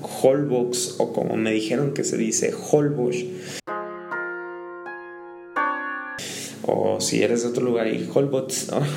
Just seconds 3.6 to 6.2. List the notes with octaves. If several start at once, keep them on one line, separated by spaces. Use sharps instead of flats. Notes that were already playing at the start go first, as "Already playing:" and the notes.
F3 G#3
F4 A#4
G#5
C4 D4 C#5 G5